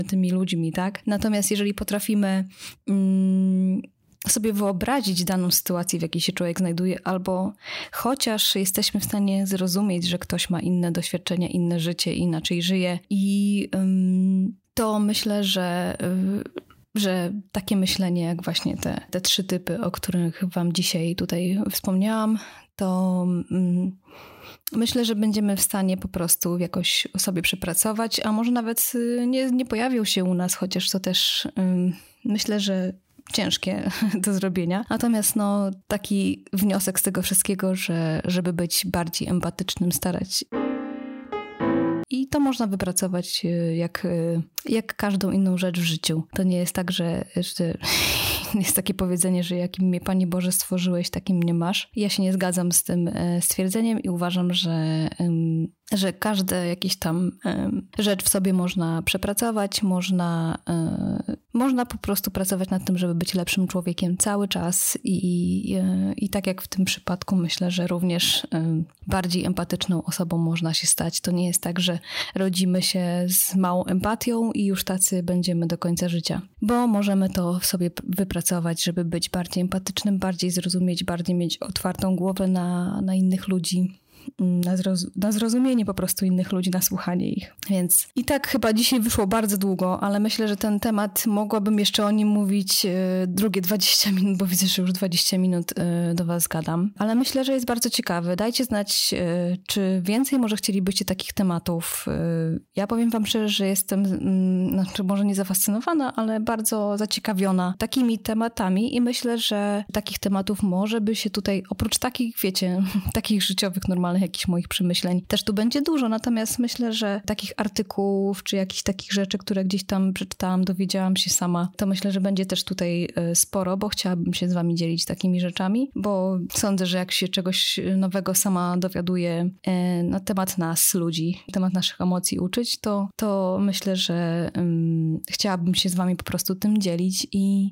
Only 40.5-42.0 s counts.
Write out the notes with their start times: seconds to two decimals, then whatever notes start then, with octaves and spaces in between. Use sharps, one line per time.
40.52 A#3 C4 D4 G#4
41.32 G#4
41.60 A2 E3 B3 C4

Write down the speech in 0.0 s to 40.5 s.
tymi ludźmi, tak? Natomiast jeżeli potrafimy mm, sobie wyobrazić daną sytuację, w jakiej się człowiek znajduje, albo chociaż jesteśmy w stanie zrozumieć, że ktoś ma inne doświadczenia, inne życie, inaczej żyje. I to myślę, że y, że takie myślenie, jak właśnie te, te trzy typy, o których Wam dzisiaj tutaj wspomniałam, to myślę, że będziemy w stanie po prostu jakoś sobie przepracować, a może nawet y, nie, nie pojawił się u nas, chociaż to też myślę, że ciężkie do zrobienia. Natomiast no, taki wniosek z tego wszystkiego, że żeby być bardziej empatycznym, starać.